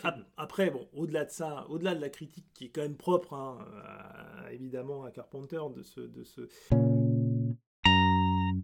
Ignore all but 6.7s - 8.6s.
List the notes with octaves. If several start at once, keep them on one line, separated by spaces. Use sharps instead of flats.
A#2 C#3 C#4
F#2 A#5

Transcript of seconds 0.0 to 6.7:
ap- après, bon, au-delà de ça, au-delà de la critique qui est quand même propre, hein, à- évidemment, à Carpenter, de ce, de ce